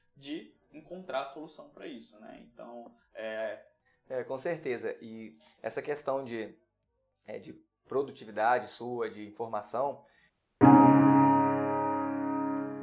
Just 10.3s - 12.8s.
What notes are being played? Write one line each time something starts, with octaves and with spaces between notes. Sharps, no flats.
G#2 C#3 G#5